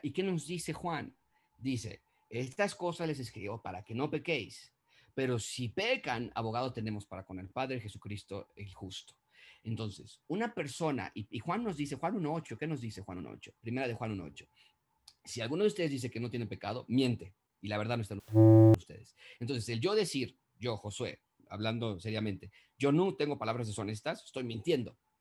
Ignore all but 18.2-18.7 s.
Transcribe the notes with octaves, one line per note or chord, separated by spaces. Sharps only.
A2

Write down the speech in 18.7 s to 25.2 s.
ustedes. Entonces, el yo decir, yo, Josué, hablando seriamente, yo no tengo palabras deshonestas, estoy mintiendo.